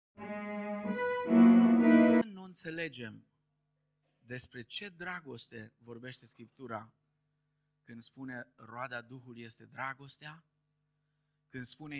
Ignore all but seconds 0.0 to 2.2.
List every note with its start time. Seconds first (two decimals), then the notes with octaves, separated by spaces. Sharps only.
0.20 G#3
0.89 B4
1.27 F3 F#3 A#3 B3 E4 F#4
1.79 A#3 D#4 E4 A#4 B4